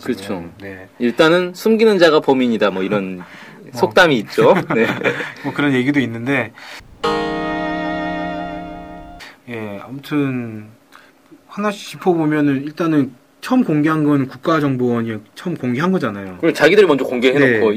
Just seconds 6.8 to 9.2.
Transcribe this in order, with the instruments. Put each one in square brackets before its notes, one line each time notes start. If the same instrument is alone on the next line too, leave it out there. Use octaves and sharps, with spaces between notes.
[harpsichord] D#3 G#3 A#4 [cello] F3 D#4 [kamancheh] C#4 F5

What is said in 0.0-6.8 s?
지금. 그렇죠. 네. 일단은 숨기는 자가 범인이다 뭐 이런 속담이 있죠. 네. 뭐 그런 얘기도 있는데